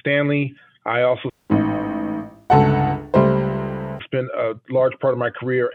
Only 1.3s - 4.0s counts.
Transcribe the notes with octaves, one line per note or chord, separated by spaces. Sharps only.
A1 G#2
G1 C#2 A4 F#5
C#2 G3 A3 C5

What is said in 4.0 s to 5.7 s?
spent a large part of my career